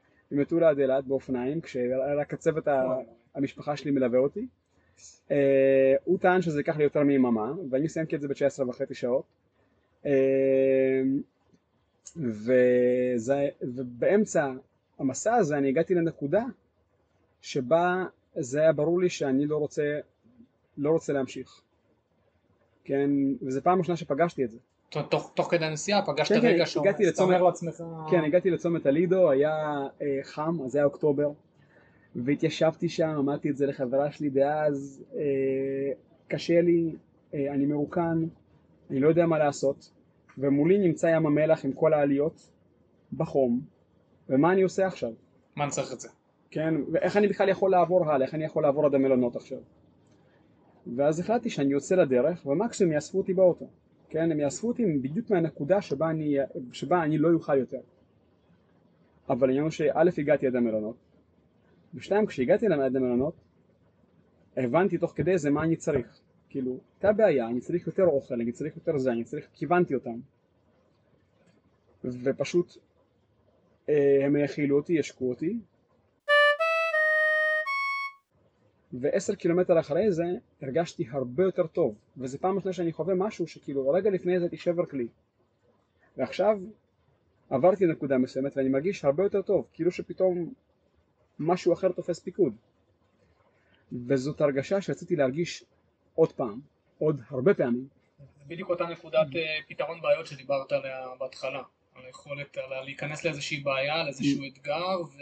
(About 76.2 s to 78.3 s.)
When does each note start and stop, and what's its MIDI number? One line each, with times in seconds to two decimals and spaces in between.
76.29 76.50 74
76.60 76.90 76
76.93 77.60 75
77.66 78.06 85